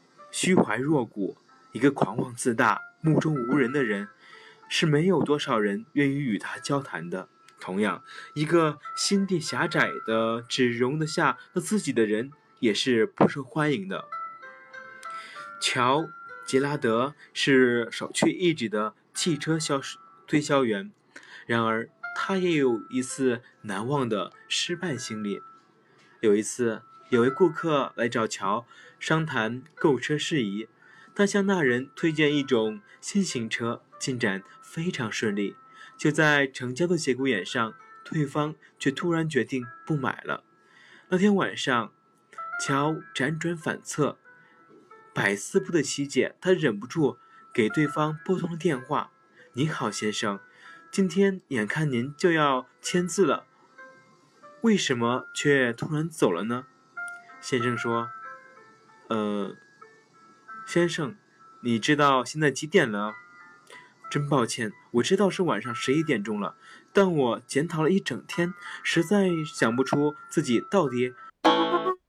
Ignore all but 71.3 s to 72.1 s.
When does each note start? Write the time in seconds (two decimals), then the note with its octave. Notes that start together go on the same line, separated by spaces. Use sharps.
71.44 E3 A3 C#4 D#4
71.57 E4
71.71 F4
71.85 F#4